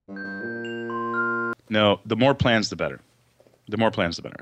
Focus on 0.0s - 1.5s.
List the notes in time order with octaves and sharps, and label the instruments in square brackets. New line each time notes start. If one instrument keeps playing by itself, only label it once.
[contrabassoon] G2
[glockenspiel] G6
[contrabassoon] G2
[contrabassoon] A#2 [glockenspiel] G6
[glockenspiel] F7
C6
F6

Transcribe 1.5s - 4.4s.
No, the more plans, the better. The more plans, the better.